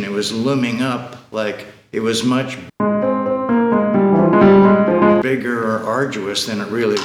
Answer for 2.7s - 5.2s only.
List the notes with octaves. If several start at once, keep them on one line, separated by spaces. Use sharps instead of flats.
G#3
C4
C4
A#3
G#3
G3
E3
F3
G#3
G3
G#3
F3
G#3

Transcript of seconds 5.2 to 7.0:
bigger or arduous than it really